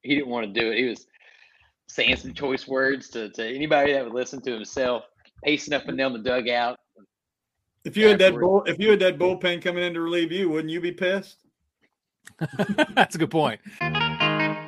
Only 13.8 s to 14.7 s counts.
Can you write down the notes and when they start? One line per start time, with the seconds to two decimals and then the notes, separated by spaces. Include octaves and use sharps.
13.81 D#2 F4
13.95 G#4
14.01 A#4
14.20 D#3 G#3 F4
14.40 D#4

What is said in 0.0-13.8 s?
He didn't want to do it. He was saying some choice words to, to anybody that would listen to himself, pacing up and down the dugout. If you had that bull, if you had that bullpen coming in to relieve you, wouldn't you be pissed? That's a good point.